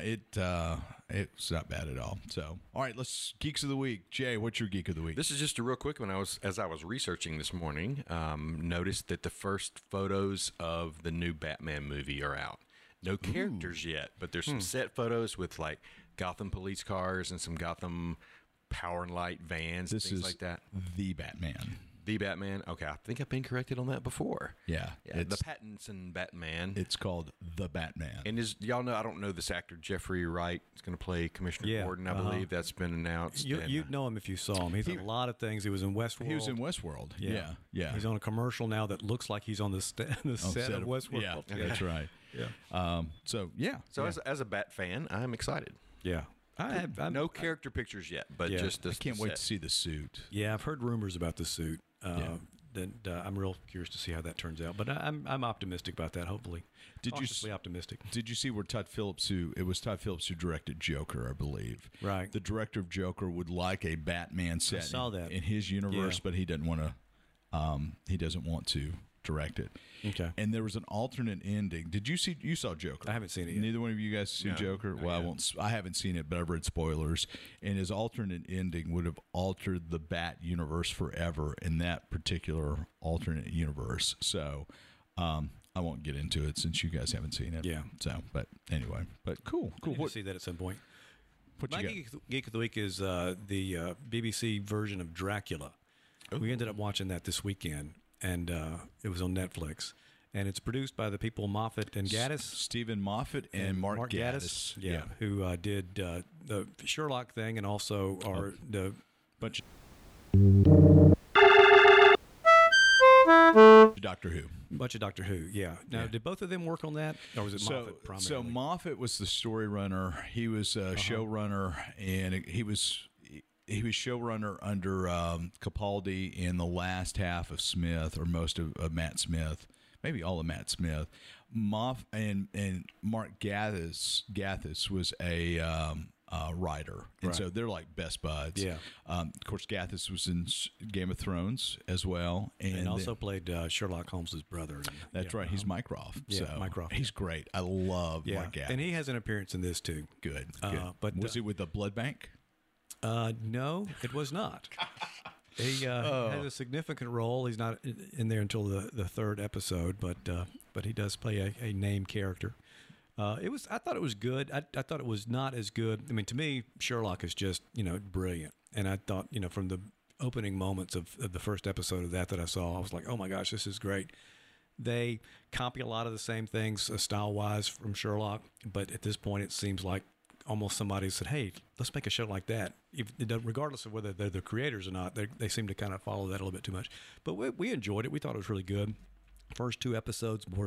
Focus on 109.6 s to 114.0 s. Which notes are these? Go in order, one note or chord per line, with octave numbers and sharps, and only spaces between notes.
G2
F#2 D3 D#3
G4 G#4 F5 A5
E5
G6
C5
E4
A3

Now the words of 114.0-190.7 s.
of Doctor Who. bunch of Doctor Who. Yeah. Now, Yeah. did both of them work on that, or was it So, Moffat primarily? so Moffat was the story runner. He was a showrunner, and he was he was showrunner under um, Capaldi in the last half of Smith, or most of, of Matt Smith, maybe all of Matt Smith. Moff and and Mark Gatiss Gatiss was a um, uh, writer, and Right. so they're like best buds. Yeah. Um, of course, Gatiss was in Game of Thrones as well, and, and also then- played uh, Sherlock Holmes's brother. in- that's yeah, right. He's uh-huh. Mycroft. Yeah, so Mycroft, He's yeah. great. I love Yeah, Mark Gatiss. and he has an appearance in this too. Good. Uh, good. but, was uh, he with the blood bank? Uh, no, it was not. He uh, Oh. has a significant role. He's not in there until the, the third episode, but uh, but he does play a, a name character. Uh, it was. I thought it was good. I, I thought it was not as good. I mean, to me, Sherlock is just you know brilliant, and I thought you know from the opening moments of, of the first episode of that that I saw, I was like, oh my gosh, this is great. They copy a lot of the same things uh, style wise from Sherlock, but at this point, it seems like almost somebody said, "Hey, let's make a show like that." If, regardless of whether they're the creators or not, they they seem to kind of follow that a little bit too much. But we, we enjoyed it. We thought it was really good. First two episodes more